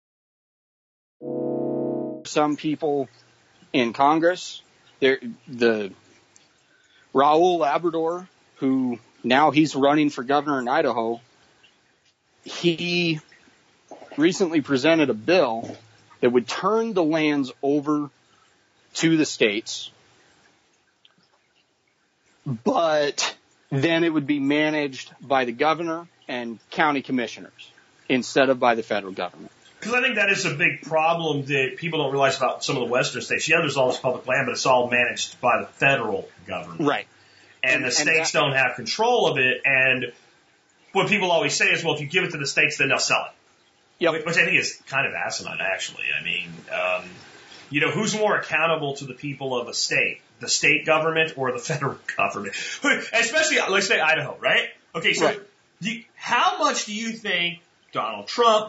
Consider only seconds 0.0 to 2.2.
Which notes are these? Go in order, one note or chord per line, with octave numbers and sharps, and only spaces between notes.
C#3 A3 B3 D#4 F4 B4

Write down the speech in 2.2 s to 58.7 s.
some people in Congress, there the Raul Labrador who now he's running for governor in Idaho. He recently presented a bill that would turn the lands over to the states, but then it would be managed by the governor and county commissioners instead of by the federal government. Because I think that is a big problem that people don't realize about some of the western states. Yeah, there's all this public land, but it's all managed by the federal government. Right. and, And- the and states that- don't have control of it. And what people always say is, well, if you give it to the states, then they'll sell it. Yep. Which I think is kind of asinine, actually. I mean, um, you know, who's more accountable to the people of a state? The state government or the federal government? Especially, let's say Idaho, right? Okay, so Right. you- how much do you think Donald Trump,